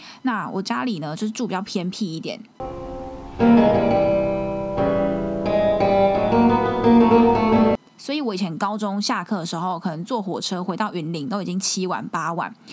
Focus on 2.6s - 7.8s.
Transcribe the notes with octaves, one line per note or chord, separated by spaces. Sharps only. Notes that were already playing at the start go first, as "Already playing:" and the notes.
Already playing: C#3 F3 C4
C3 E3 G3 A#3
G#3
G3
G3
C#3 E3 G3
G#3
G3
A2 F#3 G#3
A#3
B3
B3
A#3
A3
A#3
B3
A3
B2 G3 A3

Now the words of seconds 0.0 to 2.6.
那我家里呢就是住比较偏僻一点，